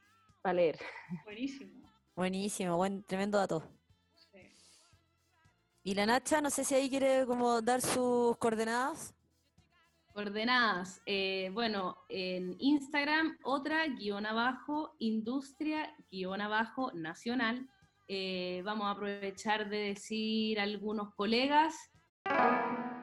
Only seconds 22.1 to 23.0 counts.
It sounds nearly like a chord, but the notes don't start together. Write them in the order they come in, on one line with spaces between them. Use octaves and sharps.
G4 C#4 E4 B3 A#3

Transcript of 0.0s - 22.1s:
para leer. Buenísimo. Buenísimo, buen, tremendo dato. Y la Nacha, no sé si ahí quiere como dar sus coordenadas. Coordenadas. eh, bueno, en Instagram, otra guion abajo, industria guion abajo nacional. Eh, vamos a aprovechar de decir algunos colegas,